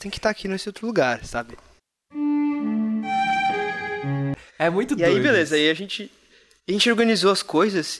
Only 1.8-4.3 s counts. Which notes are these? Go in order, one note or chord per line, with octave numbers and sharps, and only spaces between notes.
D4
A3
G5
G#4
C#3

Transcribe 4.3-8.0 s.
É muito e doido. E aí, beleza. Aí a gente, a gente organizou as coisas.